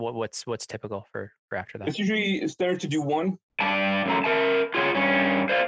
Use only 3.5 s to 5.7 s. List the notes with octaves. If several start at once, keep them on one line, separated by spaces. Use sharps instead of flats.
G2 D5 A5
F#2 A3 A#5
A#4 E5 A5
F4 G#4 C#5 F#5
G2 C#4
C5 D5 F5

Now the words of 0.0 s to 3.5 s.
What, what's what's typical for for after that? It's usually standard to do one.